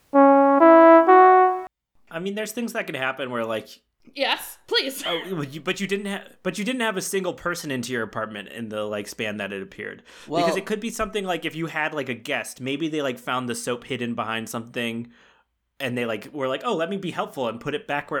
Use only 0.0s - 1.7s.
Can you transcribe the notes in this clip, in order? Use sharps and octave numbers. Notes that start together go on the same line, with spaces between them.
C#4
E4
F#4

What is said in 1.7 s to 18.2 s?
I mean, there's things that can happen where like Yes, please. Oh, but you didn't have, but you didn't have a single person into your apartment in the like span that it appeared. Well- because it could be something like if you had like a guest, maybe they like found the soap hidden behind something, and they like were like, oh, let me be helpful and put it back where